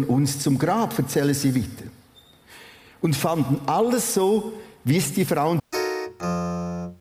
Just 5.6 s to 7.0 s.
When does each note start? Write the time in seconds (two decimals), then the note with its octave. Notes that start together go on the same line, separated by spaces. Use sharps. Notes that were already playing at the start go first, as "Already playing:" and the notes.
5.73 D#4 F4 F#4 A4 A#4 C#5
6.20 F2 F3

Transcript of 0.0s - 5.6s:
uns zum Grab, erzählen sie weiter und fanden alles so, wie es die Frauen